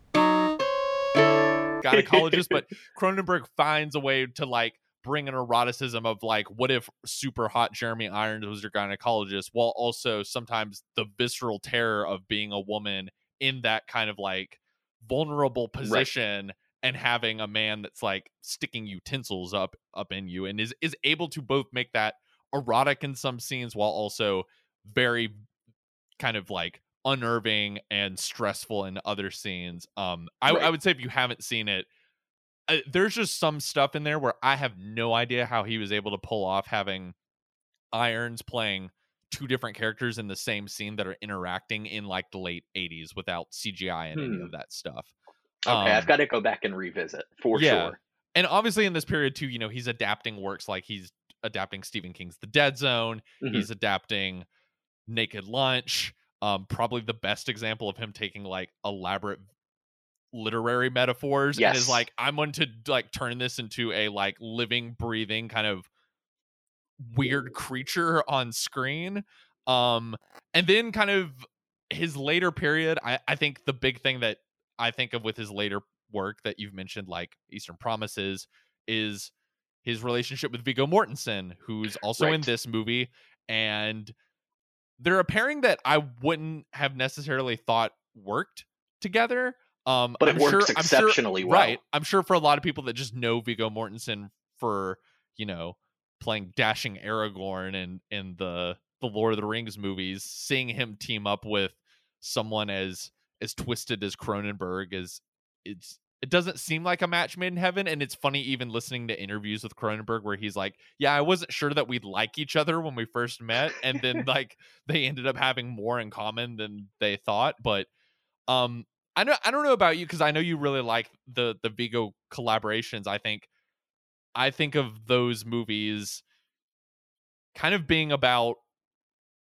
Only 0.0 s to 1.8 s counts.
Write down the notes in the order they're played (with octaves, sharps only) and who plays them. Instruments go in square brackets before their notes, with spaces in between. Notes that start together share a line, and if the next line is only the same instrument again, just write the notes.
[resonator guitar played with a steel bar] F#3 [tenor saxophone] D#4
[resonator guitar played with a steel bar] C5 [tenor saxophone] C#5
[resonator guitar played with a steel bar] D3 E4 A4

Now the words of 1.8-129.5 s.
gynecologist but cronenberg finds a way to like bring an eroticism of like what if super hot jeremy irons was your gynecologist while also sometimes the visceral terror of being a woman in that kind of like vulnerable position and having a man that's like sticking utensils up up in you and is is able to both make that erotic in some scenes while also very kind of like unnerving and stressful in other scenes um i, I would say if you haven't seen it uh, there's just some stuff in there where i have no idea how he was able to pull off having irons playing two different characters in the same scene that are interacting in like the late 80s without cgi and any Hmm. of that stuff Okay, Um, I've got to go back and revisit for yeah. sure. and obviously in this period too you know he's adapting works like he's adapting stephen king's the dead zone Mhm. he's adapting naked lunch um probably the best example of him taking like elaborate literary metaphors and is like i'm going to like turn this into a like living breathing kind of weird creature on screen. Um and then kind of his later period i i think the big thing that i think of with his later work that you've mentioned like eastern promises is his relationship with Viggo Mortensen, who's also in this movie, and they're a pairing that I wouldn't have necessarily thought worked together. Um, But it I'm works sure, I'm sure- exceptionally well. right? I'm sure for a lot of people that just know Viggo Mortensen for you know playing dashing Aragorn and in the the Lord of the Rings movies, seeing him team up with someone as as twisted as Cronenberg is it's it doesn't seem like a match made in heaven and it's funny even listening to interviews with Cronenberg where he's like yeah I wasn't sure that we'd like each other when we first met and then like they ended up having more in common than they thought but um I don't I don't know about you cuz I know you really like the the Viggo collaborations I think I think of those movies kind of being about